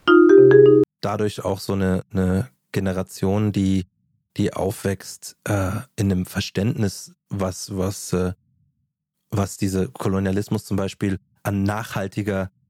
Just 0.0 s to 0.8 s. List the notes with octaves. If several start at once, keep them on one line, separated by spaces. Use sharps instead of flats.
D#4 F4
G4
C3
G#4
D#4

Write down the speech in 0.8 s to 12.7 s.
dadurch auch so eine, eine Generation, die, die aufwächst äh, in einem Verständnis, was, was, äh, was diese Kolonialismus zum Beispiel an nachhaltiger